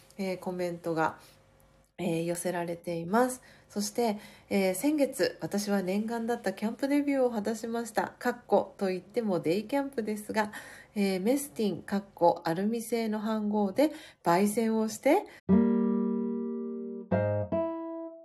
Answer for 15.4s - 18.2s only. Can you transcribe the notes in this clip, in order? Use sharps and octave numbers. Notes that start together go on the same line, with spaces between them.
G3 A#3
G#2 C5 D#5 F5
E4